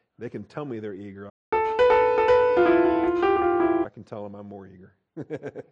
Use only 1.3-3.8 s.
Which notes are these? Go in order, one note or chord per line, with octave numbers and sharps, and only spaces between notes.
A4
B4
A4
A4
B4
F4
E4
F4
F4
G4
G4
F4
E4